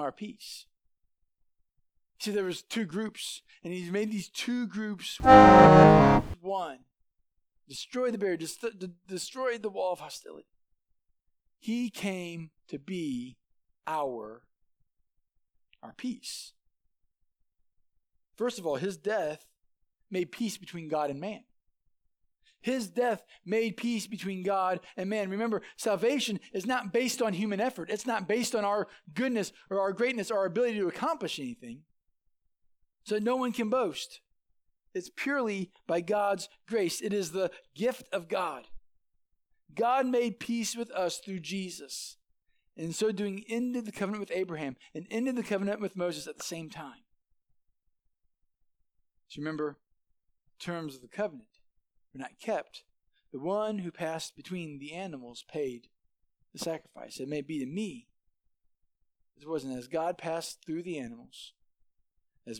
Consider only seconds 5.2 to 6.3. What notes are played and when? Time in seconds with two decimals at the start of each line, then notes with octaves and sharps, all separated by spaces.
5.25 G#2 C4
5.42 F#3
5.59 D#3
5.76 G#2
5.93 C#3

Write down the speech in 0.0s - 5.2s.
our peace. See, there was two groups, and he's made these two groups